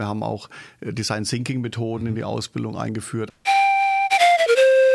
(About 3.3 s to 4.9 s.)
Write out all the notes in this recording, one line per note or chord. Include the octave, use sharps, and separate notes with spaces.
G5
G5
F5
E5
A#4
C5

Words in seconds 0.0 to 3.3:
Wir haben auch äh, Design Thinking Methoden in die Ausbildung eingeführt.